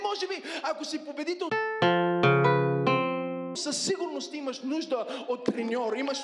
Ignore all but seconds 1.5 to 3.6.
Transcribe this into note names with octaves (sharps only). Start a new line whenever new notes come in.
A4
F3
C#3
B4
C4